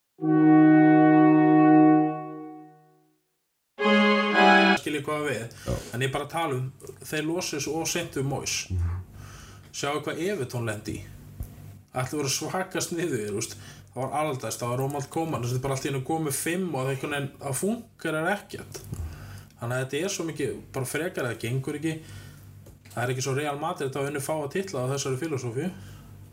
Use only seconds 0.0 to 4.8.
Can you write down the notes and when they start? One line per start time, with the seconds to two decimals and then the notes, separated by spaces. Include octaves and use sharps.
0.21 D#3 F#4
3.80 G#3 G#4 C#5 C6
4.33 G3 E4 F#5 G#5